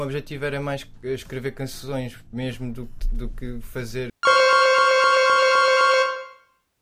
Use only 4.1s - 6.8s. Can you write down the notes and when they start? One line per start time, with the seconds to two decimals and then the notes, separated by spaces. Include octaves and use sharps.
4.23 C5 C#6 F6